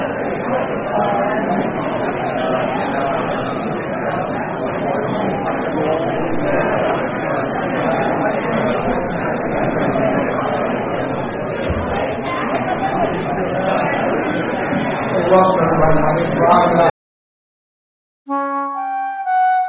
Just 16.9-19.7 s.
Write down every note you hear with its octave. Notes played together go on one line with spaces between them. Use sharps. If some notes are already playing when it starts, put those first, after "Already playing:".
C#4
G5
F#5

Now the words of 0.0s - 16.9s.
Welcome, everybody. My name's Ron Paul.